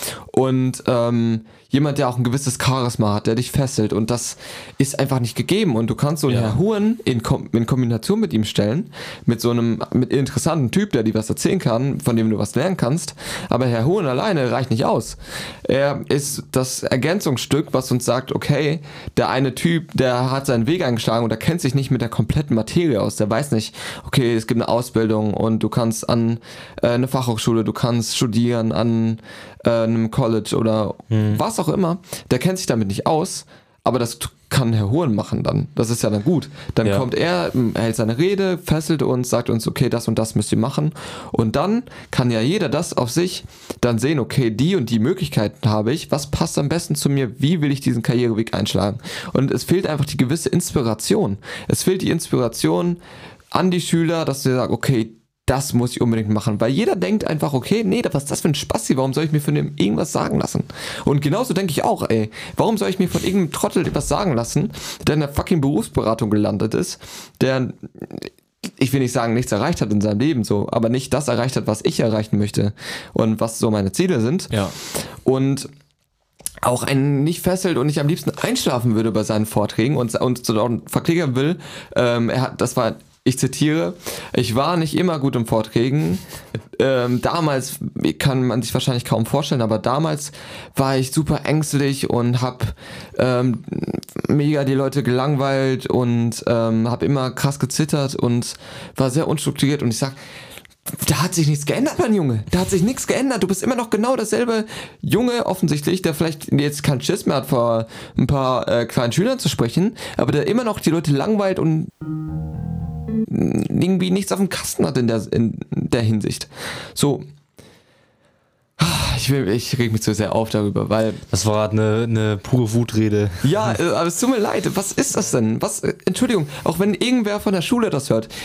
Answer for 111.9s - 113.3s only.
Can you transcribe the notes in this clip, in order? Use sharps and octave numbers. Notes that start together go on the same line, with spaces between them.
D#3
D#2
E1
D#2
A3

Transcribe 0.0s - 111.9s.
Und ähm, jemand, der auch ein gewisses Charisma hat, der dich fesselt und das ist einfach nicht gegeben und du kannst so einen Ja. Herr Huren in, Kom in Kombination mit ihm stellen, mit so einem mit interessanten Typ, der dir was erzählen kann, von dem du was lernen kannst, aber Herr Huren alleine reicht nicht aus. Er ist das Ergänzungsstück, was uns sagt, okay, der eine Typ, der hat seinen Weg eingeschlagen und der kennt sich nicht mit der kompletten Materie aus. Der weiß nicht, okay, es gibt eine Ausbildung und du kannst an äh, eine Fachhochschule, du kannst studieren an äh, einem College oder was auch immer. Der kennt sich damit nicht aus, aber das kann Herr Hohen machen dann. Das ist ja dann gut. Dann Ja. kommt er, hält seine Rede, fesselt uns, sagt uns, okay, das und das müsst ihr machen. Und dann kann ja jeder das auf sich dann sehen, okay, die und die Möglichkeiten habe ich, was passt am besten zu mir, wie will ich diesen Karriereweg einschlagen. Und es fehlt einfach die gewisse Inspiration. Es fehlt die Inspiration an die Schüler, dass sie sagen, okay, das muss ich unbedingt machen, weil jeder denkt einfach, okay, nee, was ist das für ein Spasti, warum soll ich mir von dem irgendwas sagen lassen? Und genauso denke ich auch, ey, warum soll ich mir von irgendeinem Trottel etwas sagen lassen, der in der fucking Berufsberatung gelandet ist, der, ich will nicht sagen, nichts erreicht hat in seinem Leben so, aber nicht das erreicht hat, was ich erreichen möchte und was so meine Ziele sind. Ja. Und auch einen nicht fesselt und nicht am liebsten einschlafen würde bei seinen Vorträgen und, und so verklickern will. Ähm, er hat, das war, ich zitiere, ich war nicht immer gut im Vorträgen. Ähm, damals kann man sich wahrscheinlich kaum vorstellen, aber damals war ich super ängstlich und habe ähm, mega die Leute gelangweilt und ähm, habe immer krass gezittert und war sehr unstrukturiert. Und ich sag, da hat sich nichts geändert, mein Junge. Da hat sich nichts geändert. Du bist immer noch genau dasselbe Junge, offensichtlich, der vielleicht jetzt keinen Schiss mehr hat, vor ein paar äh, kleinen Schülern zu sprechen, aber der immer noch die Leute langweilt und